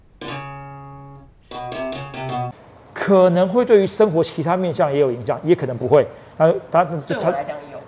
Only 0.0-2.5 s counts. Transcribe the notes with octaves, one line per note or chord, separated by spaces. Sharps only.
D3
C#3
B2
C3
C#3
C3
B2